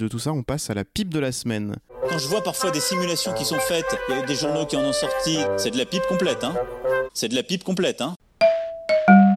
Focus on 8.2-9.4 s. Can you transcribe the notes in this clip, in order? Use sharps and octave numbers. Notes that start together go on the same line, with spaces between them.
E5
D#5
G3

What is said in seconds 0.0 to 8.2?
de tout ça, on passe à la pipe de la semaine. Quand je vois parfois des simulations qui sont faites, il y a des journaux qui en ont sorti, c'est de la pipe complète, hein. C'est de la pipe complète, hein.